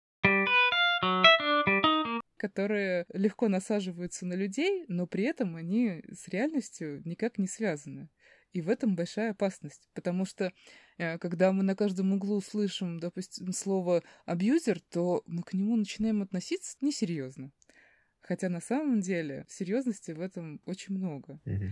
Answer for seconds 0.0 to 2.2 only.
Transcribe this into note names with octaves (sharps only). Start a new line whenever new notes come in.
G3
B4
F5
F#3
E5
D4
G3
D#4
A#3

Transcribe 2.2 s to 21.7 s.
которые легко насаживаются на людей, но при этом они с реальностью никак не связаны. И в этом большая опасность, потому что когда мы на каждом углу слышим, допустим, слово абьюзер, то мы к нему начинаем относиться несерьезно. Хотя на самом деле серьезности в этом очень много.